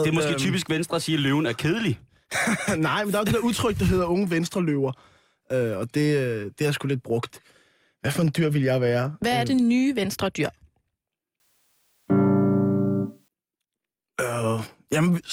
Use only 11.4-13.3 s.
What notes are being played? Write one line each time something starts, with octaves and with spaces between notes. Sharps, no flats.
A2 C#3 G3 D4